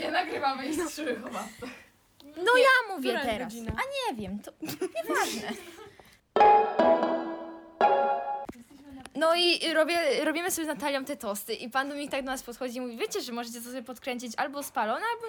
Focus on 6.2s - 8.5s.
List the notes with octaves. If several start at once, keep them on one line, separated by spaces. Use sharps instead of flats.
A4 D#5 G#5
B3 E4
E4
C#5 F5 G#5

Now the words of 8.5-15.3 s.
No i robię, robimy sobie z Natalią te tosty i pan Dominik tak do nas podchodzi i mówi, wiecie, że możecie to sobie podkręcić albo spalone, albo